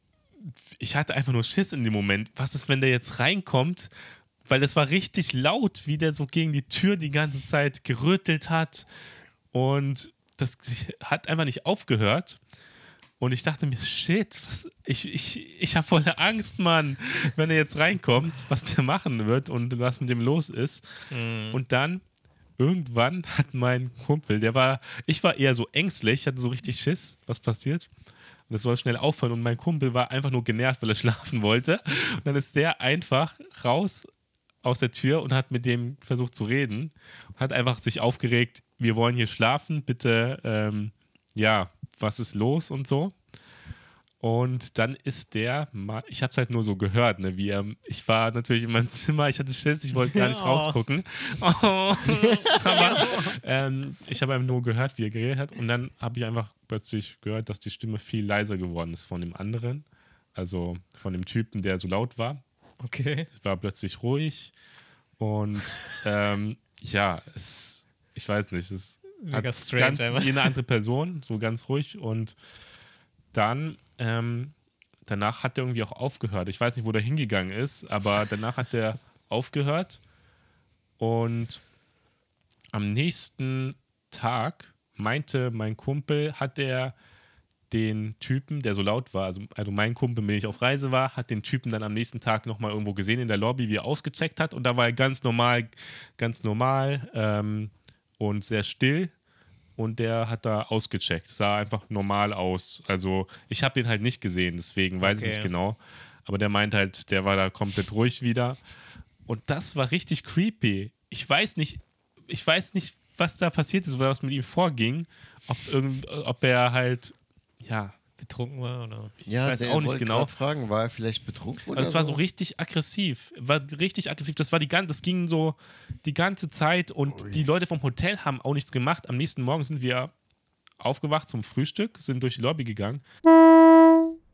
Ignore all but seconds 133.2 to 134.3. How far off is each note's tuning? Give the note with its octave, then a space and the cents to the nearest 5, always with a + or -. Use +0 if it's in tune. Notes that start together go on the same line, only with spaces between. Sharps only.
E4 -20